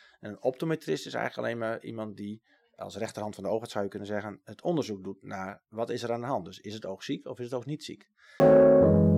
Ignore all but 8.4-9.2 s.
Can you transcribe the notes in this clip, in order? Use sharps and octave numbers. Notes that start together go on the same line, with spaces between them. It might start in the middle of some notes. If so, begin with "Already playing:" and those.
Already playing: D#3 A3 C4 F#4 C#5
F#2 E3 G#3